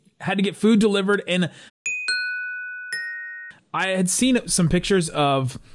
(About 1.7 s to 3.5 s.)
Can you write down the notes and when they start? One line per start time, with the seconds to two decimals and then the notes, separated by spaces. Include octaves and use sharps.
1.86 D#7
2.08 F#6
2.93 A#6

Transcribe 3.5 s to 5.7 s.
I had seen some pictures of